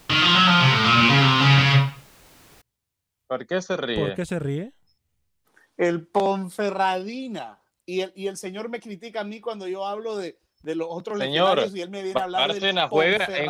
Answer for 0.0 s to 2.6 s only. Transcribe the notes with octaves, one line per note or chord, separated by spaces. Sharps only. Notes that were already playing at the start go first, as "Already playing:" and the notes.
D#3
F3
F#3
F3
C3
A2
A#2
A#2
C#3
C3
C#3
C#3